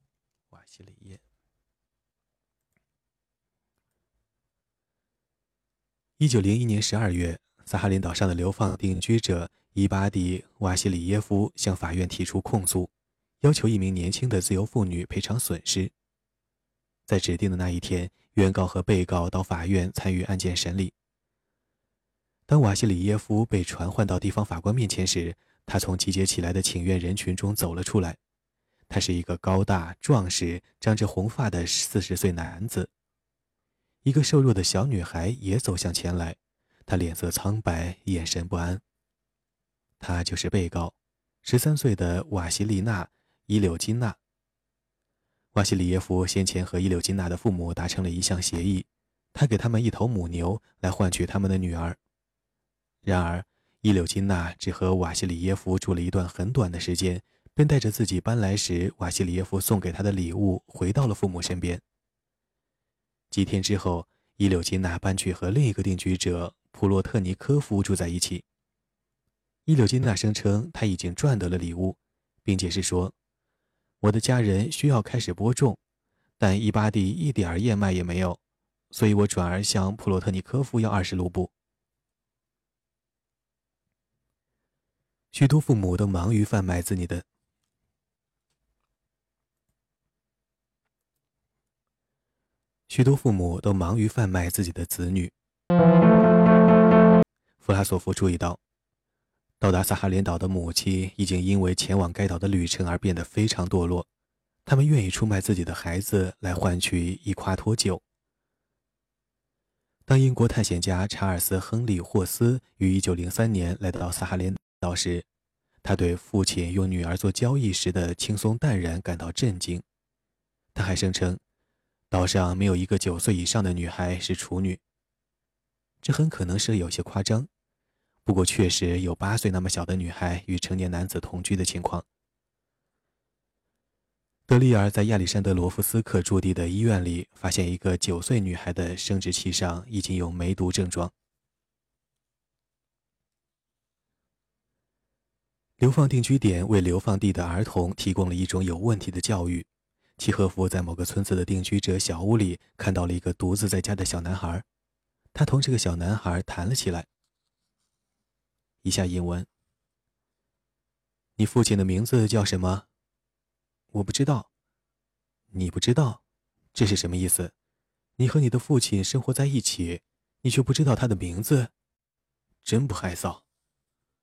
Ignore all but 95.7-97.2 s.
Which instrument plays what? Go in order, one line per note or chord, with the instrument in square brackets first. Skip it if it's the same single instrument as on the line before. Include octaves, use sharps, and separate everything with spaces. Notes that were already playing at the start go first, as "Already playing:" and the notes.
Already playing: [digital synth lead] F3
[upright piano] E3
A3
A3
A3
A3
A3